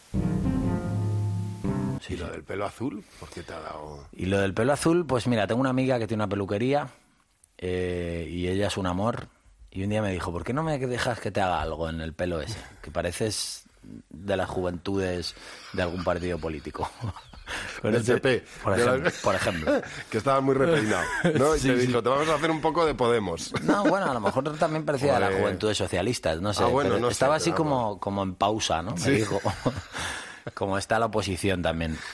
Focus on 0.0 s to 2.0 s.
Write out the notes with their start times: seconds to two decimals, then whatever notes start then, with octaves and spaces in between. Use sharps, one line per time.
0.14 A#1 F#2 D#3 F3
0.43 E1 D2 C4
0.63 G#2 F3
1.64 G2 C3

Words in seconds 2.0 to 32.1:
sí, y lo sí. del pelo azul, ¿por qué te ha dado? Y lo del pelo azul, pues mira, tengo una amiga que tiene una peluquería eh, y ella es un amor Y un día me dijo, ¿por qué no me dejas que te haga algo en el pelo ese? Que pareces de las juventudes de algún partido político. PP. Por De la- ejemplo. por ejemplo. que estaba muy repeinado. ¿no? Y Sí, te sí. dijo, te vamos a hacer un poco de Podemos. No, bueno, a lo mejor también parecía de las Joder. juventudes socialistas, no sé. Ah, bueno, sé, estaba así como, como en pausa, ¿no? Me dijo. como está la oposición también.